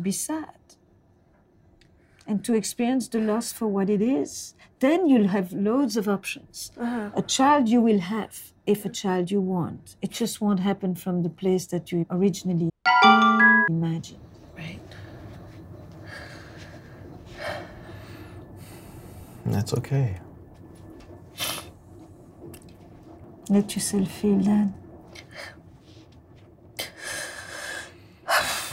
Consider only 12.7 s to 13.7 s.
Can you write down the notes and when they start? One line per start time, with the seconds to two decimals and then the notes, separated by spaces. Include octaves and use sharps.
12.86 F#5 A#5 B5 F6 B6
13.02 A3 G#4 G5 D6 F#7
13.22 D6
13.39 B5 G#6 B6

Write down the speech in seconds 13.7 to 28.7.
imagined. Right. That's okay. Let yourself feel that.